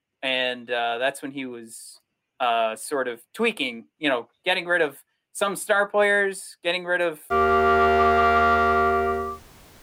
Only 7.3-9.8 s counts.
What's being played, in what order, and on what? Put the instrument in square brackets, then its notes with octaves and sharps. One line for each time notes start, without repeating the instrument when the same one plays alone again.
[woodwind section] D#2 G4 A#4 F5 D6